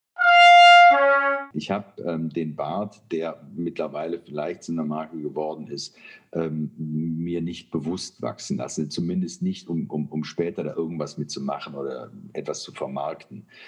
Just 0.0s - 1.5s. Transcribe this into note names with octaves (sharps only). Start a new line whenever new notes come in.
F5
C#4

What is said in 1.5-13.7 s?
Ich habe ähm, den Bart, der mittlerweile vielleicht zu einer Marke geworden ist, ähm, mir nicht bewusst wachsen lassen. Zumindest nicht, um, um, um später da irgendwas mitzumachen oder etwas zu vermarkten.